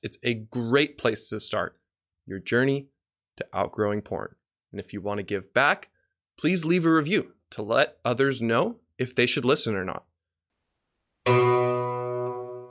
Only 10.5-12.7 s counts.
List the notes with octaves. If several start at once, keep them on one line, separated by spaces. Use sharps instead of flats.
B2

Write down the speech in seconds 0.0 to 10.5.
It's a great place to start your journey to outgrowing porn. And if you want to give back, please leave a review to let others know if they should listen or not,